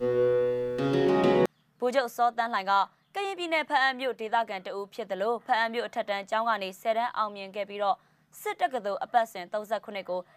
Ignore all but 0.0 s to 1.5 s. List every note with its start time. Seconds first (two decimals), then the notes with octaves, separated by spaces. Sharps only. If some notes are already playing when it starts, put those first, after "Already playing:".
Already playing: B2
0.78 C#3
0.93 F#3
1.08 G#3
1.23 F#3 B3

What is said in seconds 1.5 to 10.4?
ဗိုလ်ချုပ်စောတန်းလှိုင်က ကရင်ပြည်နယ်ဖအံမြို့ဒေသခံတအူးဖြစ်တယ်လို့ဖအံမြို့အထက်တန်းကျောင်းကနေ10တန်းအောင်မြင်ခဲ့ပြီးတော့ စစ်တက္ကသိုလ်အပတ်စဉ်39ကို